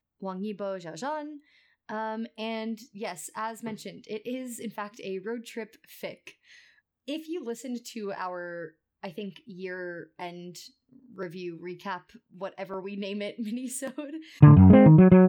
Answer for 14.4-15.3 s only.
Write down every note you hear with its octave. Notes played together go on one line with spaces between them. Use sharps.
A2 D3
F#2
G#3 C4
D#3
F#3
F#3